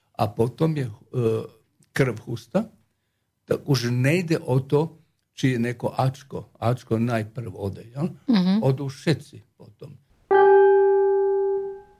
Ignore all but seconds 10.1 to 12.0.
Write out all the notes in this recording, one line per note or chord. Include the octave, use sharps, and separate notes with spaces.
G4 G#5 G6